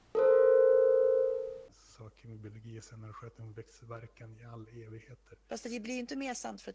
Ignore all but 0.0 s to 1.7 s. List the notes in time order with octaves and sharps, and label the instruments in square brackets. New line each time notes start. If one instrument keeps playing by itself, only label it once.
[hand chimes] A4 A#4 C5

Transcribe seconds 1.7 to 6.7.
saker med biologi. Sen har skett en växelverkan i all evigheter. Fast det blir inte mer sant för att